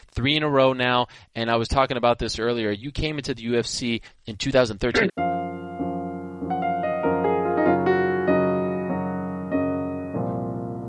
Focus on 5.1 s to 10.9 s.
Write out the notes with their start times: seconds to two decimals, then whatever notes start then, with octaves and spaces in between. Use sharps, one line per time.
5.17 F#2 F3 F5
5.79 F#2 F3
6.41 F#2 F3
6.50 F#5
6.62 F5
6.83 D#5
7.03 F#2 F3 A#4
7.24 G#4
7.45 F4
7.57 D#4
7.65 F#2 C#3 F#3 F4
7.86 F#4
8.27 F#2 C#3 F#3 D#5
8.89 F#2 C#3 F#3
9.51 F#2 C#3 F#3 D#5
10.14 C2 A#2 F3